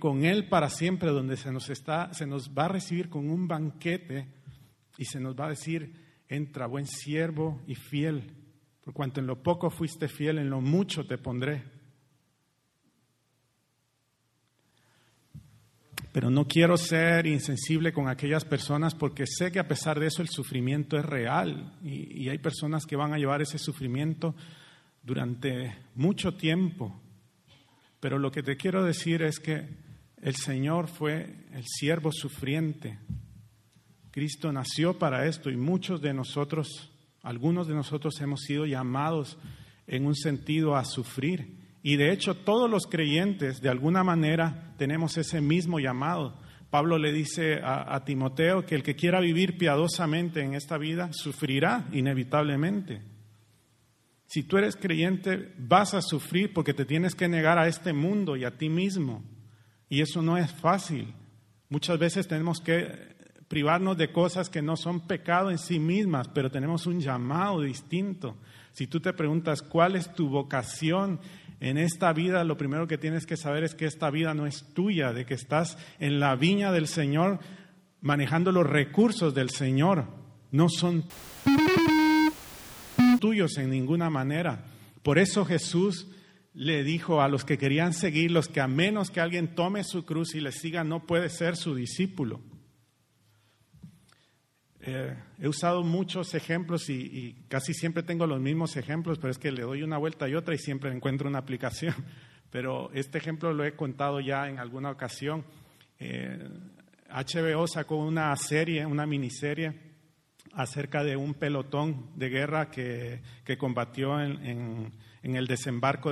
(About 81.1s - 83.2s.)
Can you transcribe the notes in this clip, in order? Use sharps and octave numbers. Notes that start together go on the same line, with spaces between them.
C#4
D#4
F#4
E4
D#4
B3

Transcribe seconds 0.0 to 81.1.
con Él para siempre, donde se nos, está, se nos va a recibir con un banquete y se nos va a decir, entra buen siervo y fiel por cuanto en lo poco fuiste fiel, en lo mucho te pondré. Pero no quiero ser insensible con aquellas personas porque sé que a pesar de eso el sufrimiento es real y, y hay personas que van a llevar ese sufrimiento durante mucho tiempo. Pero lo que te quiero decir es que el Señor fue el siervo sufriente. Cristo nació para esto y muchos de nosotros algunos de nosotros hemos sido llamados en un sentido a sufrir. Y de hecho todos los creyentes de alguna manera tenemos ese mismo llamado. Pablo le dice a, Timoteo que el que quiera vivir piadosamente en esta vida sufrirá inevitablemente. Si tú eres creyente vas a sufrir porque te tienes que negar a este mundo y a ti mismo. Y eso no es fácil. Muchas veces tenemos que privarnos de cosas que no son pecado en sí mismas, pero tenemos un llamado distinto. Si tú te preguntas cuál es tu vocación en esta vida, lo primero que tienes que saber es que esta vida no es tuya, de que estás en la viña del Señor manejando los recursos del Señor, no son